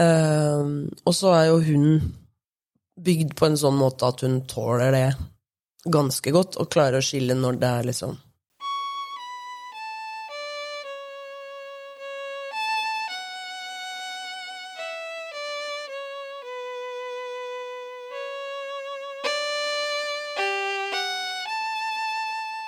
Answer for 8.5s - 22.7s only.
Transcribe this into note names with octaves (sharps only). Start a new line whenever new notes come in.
C#6
B5
A5
D5
C#5
C#5
A5
F#5
E5
D5
C#5
B4
C#5
D5
G4
F#5
A5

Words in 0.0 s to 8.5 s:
Eh, og så er jo hun bygd på en sånn måte at hun tåler det ganske godt, og klarer å skille når det er liksom